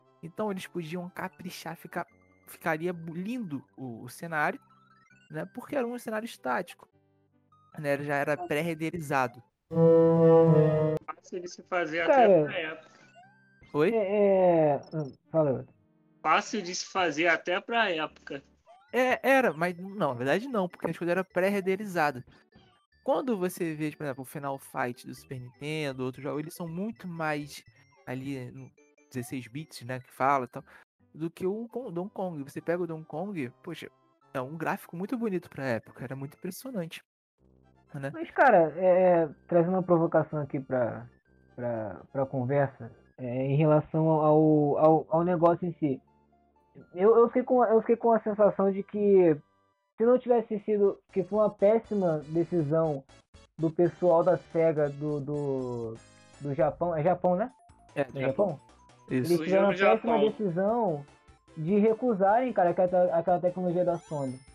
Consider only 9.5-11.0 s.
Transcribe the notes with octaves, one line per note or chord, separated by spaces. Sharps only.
E3
E3
D#3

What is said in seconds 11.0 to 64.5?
Fácil de se fazer Cara. até pra época. Oi? É. é... hum, Fala. Fácil de se fazer até pra época. É, era, mas não, na verdade não, porque as coisas eram pré-renderizadas. Quando você vê, por exemplo, o Final Fight do Super Nintendo, outros jogos, eles são muito mais ali no 16 bits, né, que fala e tal, do que o Donkey Kong. Você pega o Donkey Kong, poxa, é um gráfico muito bonito pra época, era muito impressionante. Né? Mas, cara, é, trazendo uma provocação aqui pra, pra, pra conversa, é, em relação ao, ao, ao negócio em si. Eu, eu, fiquei com, eu fiquei com a sensação de que se não tivesse sido. que foi uma péssima decisão do pessoal da SEGA do, do, do Japão. É Japão, né? É, É Japão? Isso. Eles tiveram a péssima decisão de recusarem, cara, aquela, aquela tecnologia da Sony.